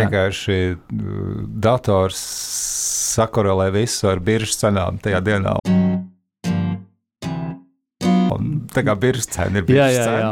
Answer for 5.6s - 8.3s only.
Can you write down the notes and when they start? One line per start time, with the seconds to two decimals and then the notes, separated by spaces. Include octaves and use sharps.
5.65 G2 D#3 F#3 A3 C#4
6.44 G2 D3 F3 A#3
7.22 D2 C3 E3
8.01 F#3 B3 D4 F4